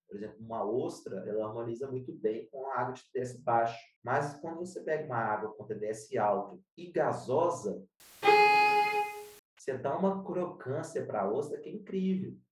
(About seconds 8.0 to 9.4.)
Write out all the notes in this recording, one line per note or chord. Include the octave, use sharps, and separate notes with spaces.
G#4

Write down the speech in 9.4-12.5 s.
você dá uma crocância para a ostra que é incrível.